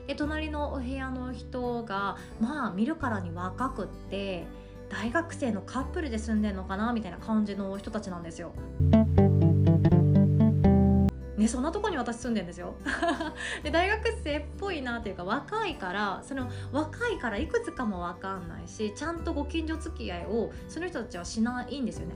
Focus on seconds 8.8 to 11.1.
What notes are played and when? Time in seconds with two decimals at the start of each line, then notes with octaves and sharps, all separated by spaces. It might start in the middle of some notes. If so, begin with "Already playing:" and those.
Already playing: F2 D3
8.93 A3
9.17 G2 G3
9.21 D3
9.42 E3
9.67 E3
9.85 E3
9.91 G2 D3 F3
10.15 G3
10.40 A3
10.64 E2 C3 G3